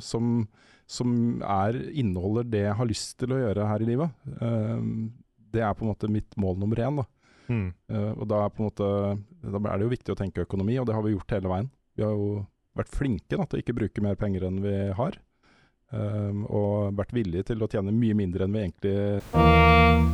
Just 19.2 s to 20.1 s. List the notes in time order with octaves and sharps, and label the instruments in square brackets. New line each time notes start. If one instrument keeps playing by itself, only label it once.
[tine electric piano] D#2 E3 [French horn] A#3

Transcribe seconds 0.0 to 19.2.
Som, som er, inneholder det jeg har lyst til å gjøre her i livet. Eh, det er på en måte mitt mål nummer én. Da. Mm. Eh, og da er, måte, da er det jo viktig å tenke økonomi, og det har vi gjort hele veien. Vi har jo vært flinke da, til å ikke bruke mer penger enn vi har. Eh, og vært villige til å tjene mye mindre enn vi egentlig